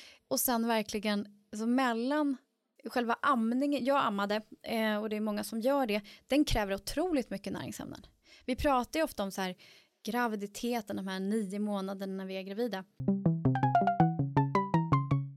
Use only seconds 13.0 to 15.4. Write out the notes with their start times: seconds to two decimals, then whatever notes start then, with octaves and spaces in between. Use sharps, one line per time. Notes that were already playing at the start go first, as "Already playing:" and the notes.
Already playing: C3
13.08 G3
13.26 E3
13.45 C3
13.55 G5
13.63 C3 G#5
13.75 F5
13.81 G3
13.87 F5
14.00 E3 F#5
14.19 C#3
14.37 C#3 A5
14.55 G3 B5
14.74 E3 A#5
14.92 C#3 C6
15.11 C#3 C#6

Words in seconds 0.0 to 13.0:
Och sen verkligen, alltså mellan själva amningen, jag ammade eh, och det är många som gör det, den kräver otroligt mycket näringsämnen. Vi pratar ju ofta om så här graviditeten, de här nio månaderna när vi är gravida,